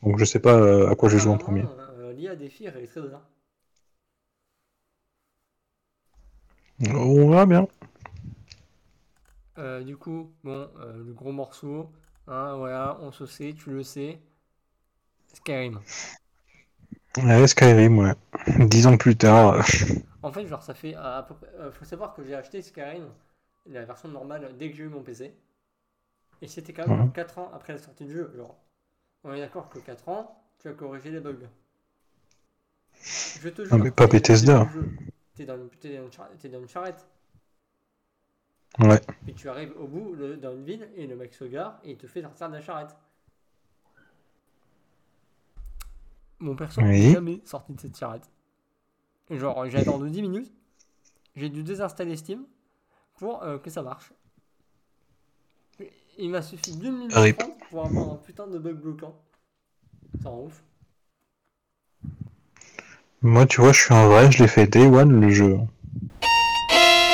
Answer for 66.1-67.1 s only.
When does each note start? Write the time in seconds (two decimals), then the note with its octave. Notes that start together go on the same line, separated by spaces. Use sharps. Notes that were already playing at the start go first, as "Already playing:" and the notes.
66.22 A#5
66.69 F4 E5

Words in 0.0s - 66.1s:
Donc je sais pas à quoi je vais jouer en premier. Apparemment, euh, L'IA des elle est très bien. On verra bien. Euh, du coup, bon, euh, le gros morceau, hein, voilà, on se sait, tu le sais. Skyrim. Ouais, Skyrim, ouais. 10 ans plus tard. En fait, genre, ça fait à, peu près. euh, faut savoir que j'ai acheté Skyrim, la version normale, dès que j'ai eu mon PC. Et c'était quand même Mhm. genre 4 ans après la sortie du jeu. Genre, on est d'accord que 4 ans, tu as corrigé les bugs. Je te jure. mais pas Bethesda. T'es dans, une- une dans une charrette. Ouais. Puis tu arrives au bout dans une ville et le mec se gare et il te fait sortir de la charrette. Mon perso Oui. n'est jamais sorti de cette charrette. Et genre, j'ai attendu 10 minutes. J'ai dû désinstaller Steam pour euh, que ça marche. Il m'a suffi d'une minute pour avoir un putain de bug bloquant. Ça rend ouf. Moi, tu vois, je suis un vrai, je l'ai fait Day One le jeu.